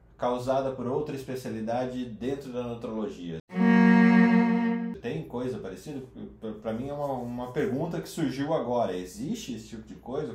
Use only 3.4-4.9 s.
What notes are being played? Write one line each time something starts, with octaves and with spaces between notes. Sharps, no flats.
F#3 A#3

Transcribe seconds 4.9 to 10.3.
Tem coisa parecida? Para mim é uma, uma pergunta que surgiu agora. Existe esse tipo de coisa?